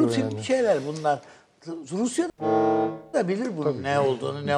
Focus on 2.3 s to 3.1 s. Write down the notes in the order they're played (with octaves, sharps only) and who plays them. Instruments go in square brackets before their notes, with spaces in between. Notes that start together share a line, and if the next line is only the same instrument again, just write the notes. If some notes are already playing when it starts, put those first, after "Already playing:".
[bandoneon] A2 D#3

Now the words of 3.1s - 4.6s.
da bilir bunun ne olduğunu, ne